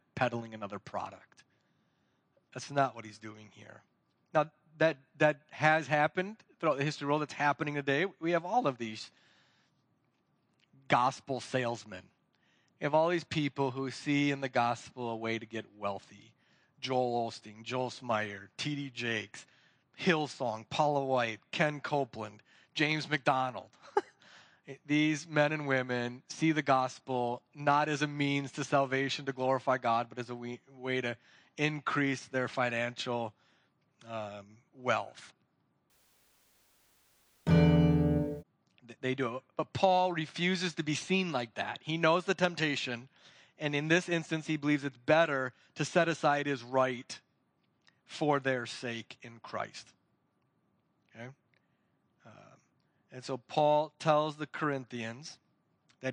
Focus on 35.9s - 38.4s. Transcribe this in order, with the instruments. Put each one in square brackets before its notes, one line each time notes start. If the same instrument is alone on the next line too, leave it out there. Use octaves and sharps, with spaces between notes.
[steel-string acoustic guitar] E2 D3 D5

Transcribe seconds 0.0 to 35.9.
peddling another product. That's not what he's doing here. Now, that, that has happened throughout the history of the world. It's happening today. We have all of these gospel salesmen. We have all these people who see in the gospel a way to get wealthy. Joel Osteen, Joyce Meyer, T.D. Jakes, Hillsong, Paula White, Ken Copeland, James MacDonald. these men and women see the gospel not as a means to salvation to glorify God, but as a way to increase their financial um, wealth.